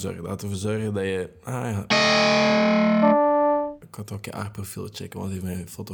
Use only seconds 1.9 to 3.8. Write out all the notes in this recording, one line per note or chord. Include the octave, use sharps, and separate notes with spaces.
A3 D#5
D4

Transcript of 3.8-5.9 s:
ik had ook je haar profiel checken, want hij heeft mijn foto